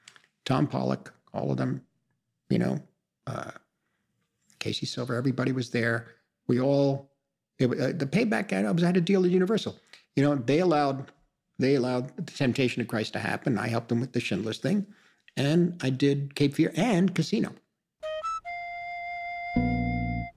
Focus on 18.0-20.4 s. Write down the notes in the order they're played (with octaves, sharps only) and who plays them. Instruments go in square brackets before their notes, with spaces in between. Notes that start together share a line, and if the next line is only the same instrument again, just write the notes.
[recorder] D#5
E6
F5
[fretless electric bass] A#1 B3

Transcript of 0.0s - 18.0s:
Tom Pollock, all of them, you know, uh, Casey Silver, everybody was there. We all it, uh, the payback I was I had a deal with Universal. You know, they allowed they allowed the temptation of Christ to happen. I helped them with the Schindler's thing and I did Cape Fear and Casino.